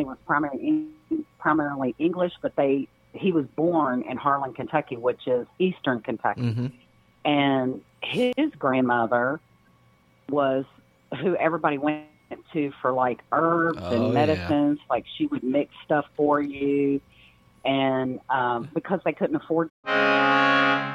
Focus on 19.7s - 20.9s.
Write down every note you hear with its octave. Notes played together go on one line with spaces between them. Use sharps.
C#3 G#3 C4 D#5
C#5